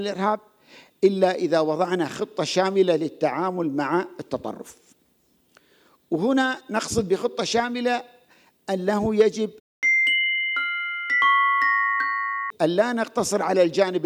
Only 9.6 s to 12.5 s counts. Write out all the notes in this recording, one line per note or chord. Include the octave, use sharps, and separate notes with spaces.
C7
F#7
F6
B6
C#6
A#6
G6